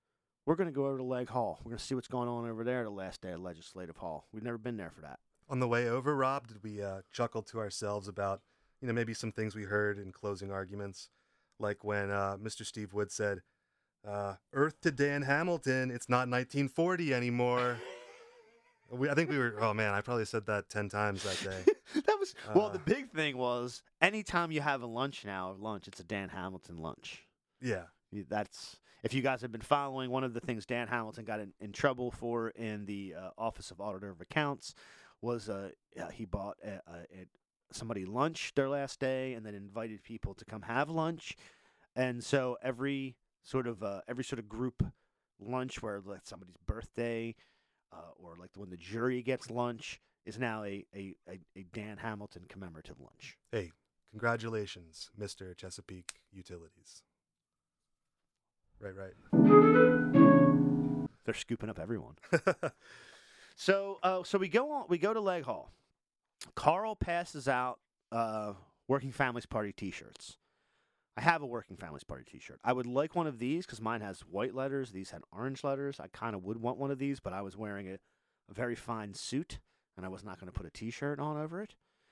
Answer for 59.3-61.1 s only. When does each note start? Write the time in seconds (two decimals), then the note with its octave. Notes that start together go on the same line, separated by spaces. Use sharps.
59.33 C#2 C#3 E3 B3 D4
59.46 G#4
59.60 A4
59.73 B4
60.13 C#2 C#3 E3 B3 D4 C#5